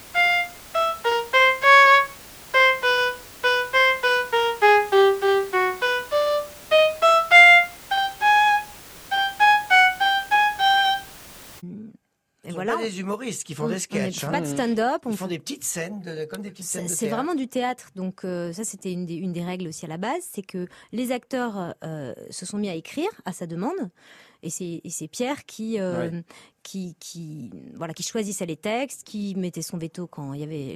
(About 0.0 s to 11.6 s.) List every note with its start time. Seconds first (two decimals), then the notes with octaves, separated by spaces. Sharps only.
0.15 F5
0.75 E5
1.05 A#4
1.34 C5
1.64 C#5
2.54 C5
2.83 B4
3.44 B4
3.74 C5
4.04 B4
4.33 A#4
4.62 G#4
4.92 G4
5.22 G4
5.53 F#4
5.82 B4
6.12 D5
6.72 D#5
7.03 E5
7.32 F5
7.91 G5
8.22 G#5
9.12 G5
9.41 G#5
9.71 F#5
10.01 G5
10.31 G#5
10.61 G5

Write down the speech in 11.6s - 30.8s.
et Ce sont voilà. pas des humoristes qui font On- des on sketchs. fait hein. pas de stand-up. on Ils font des petites scènes, de, comme des petites scènes de c'est théâtre. vraiment du théâtre, donc euh, ça c'était une des, une des règles aussi à la base, c'est que les acteurs euh, se sont mis à écrire à sa demande, et c'est Pierre qui euh, Ouais. qui qui voilà qui choisissait les textes, qui mettait son veto quand il y avait